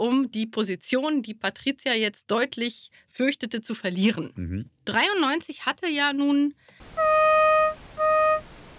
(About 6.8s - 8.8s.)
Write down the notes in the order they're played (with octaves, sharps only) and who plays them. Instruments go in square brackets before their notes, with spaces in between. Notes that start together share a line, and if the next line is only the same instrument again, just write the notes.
[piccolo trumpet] D#5
D#5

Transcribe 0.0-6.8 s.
um die Position, die Patricia jetzt deutlich fürchtete zu verlieren. Mhm. 93 hatte ja nun